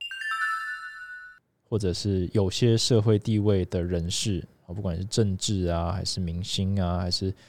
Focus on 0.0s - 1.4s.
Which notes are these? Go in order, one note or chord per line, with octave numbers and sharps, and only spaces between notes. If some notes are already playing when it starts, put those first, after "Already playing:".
F7
G6
A6
E6
F#6